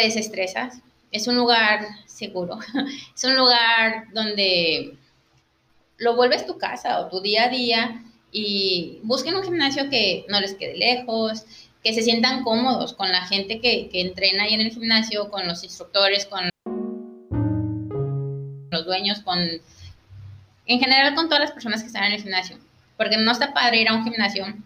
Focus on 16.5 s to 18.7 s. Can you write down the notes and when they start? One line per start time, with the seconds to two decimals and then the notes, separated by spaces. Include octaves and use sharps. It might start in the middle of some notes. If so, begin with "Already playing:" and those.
16.66 G#3 A#3 F#4
17.31 F2 A2 F#3 D4 D#4
17.91 C#3 G#4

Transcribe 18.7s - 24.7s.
los dueños, con en general con todas las personas que están en el gimnasio. Porque no está padre ir a un gimnasio